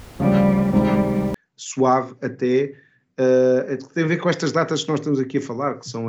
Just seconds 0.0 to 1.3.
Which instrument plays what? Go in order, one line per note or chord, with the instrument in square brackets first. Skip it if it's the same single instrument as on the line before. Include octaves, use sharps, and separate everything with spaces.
[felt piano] D2 C#3 F3 [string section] G3
[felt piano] C#2 C3 D#3 G#3 [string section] G3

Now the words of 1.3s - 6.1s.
suave até. Uh, tem a ver com estas datas que nós estamos aqui a falar, que são